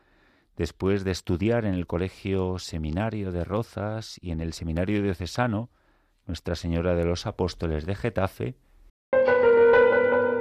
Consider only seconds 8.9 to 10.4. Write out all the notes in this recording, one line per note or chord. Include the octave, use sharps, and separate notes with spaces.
C5
B4
A#4
A#4
B4
B4
B4